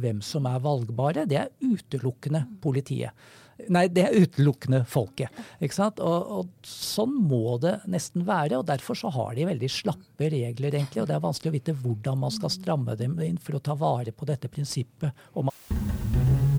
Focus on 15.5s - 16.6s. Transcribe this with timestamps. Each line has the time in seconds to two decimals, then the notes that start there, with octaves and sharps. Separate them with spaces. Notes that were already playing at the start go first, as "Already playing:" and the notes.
15.71 F#2
15.76 G#2
15.89 F#2
16.01 A2
16.13 B2
16.27 C#3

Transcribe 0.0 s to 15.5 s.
hvem som er valgbare. Det er utelukkende politiet. Nei, det er utelukkende folket. ikke sant? Og, og, Sånn må det nesten være. og Derfor så har de veldig slappe regler, egentlig. Og det er vanskelig å vite hvordan man skal stramme dem inn for å ta vare på dette prinsippet om